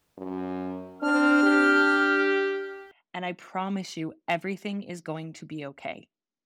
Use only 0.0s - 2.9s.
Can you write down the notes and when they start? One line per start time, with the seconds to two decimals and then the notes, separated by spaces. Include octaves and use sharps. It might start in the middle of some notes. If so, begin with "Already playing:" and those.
0.18 F#2
1.02 C4 D4 F6
1.43 G4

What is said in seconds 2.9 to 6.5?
And I promise you, everything is going to be okay.